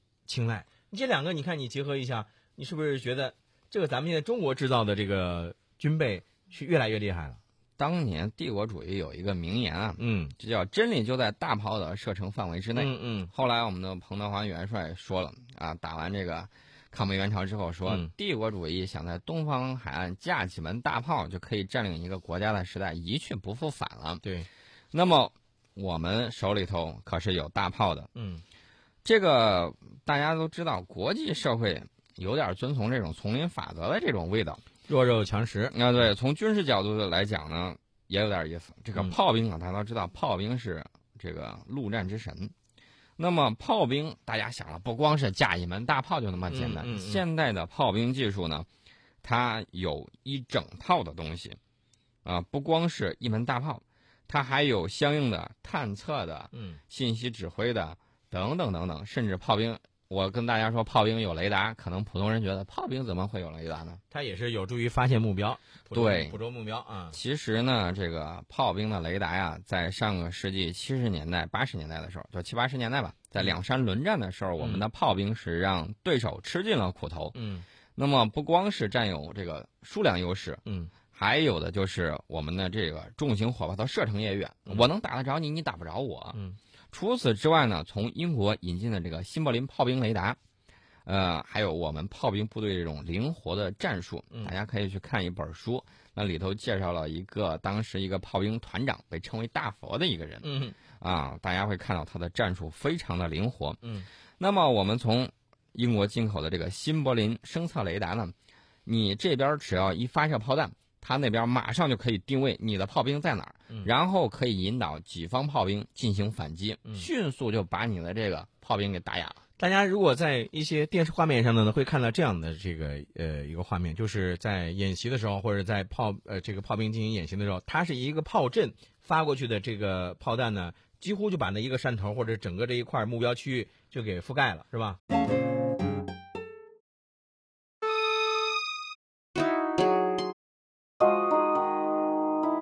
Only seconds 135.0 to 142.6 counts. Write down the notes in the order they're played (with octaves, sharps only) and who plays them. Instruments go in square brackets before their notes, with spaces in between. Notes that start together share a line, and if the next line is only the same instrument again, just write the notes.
[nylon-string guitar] E2 A3 C#4 D#5 F5 A5
A#2 C#3 C4 C#4 C5
G2 C#3 G5
G5
A4
[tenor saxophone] A4 [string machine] D#6
[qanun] D#4 E4 F#4
F#3 G#4
C6
[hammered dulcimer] F3 G#3 F#4 D#5
D#4 G#4
D#3
E4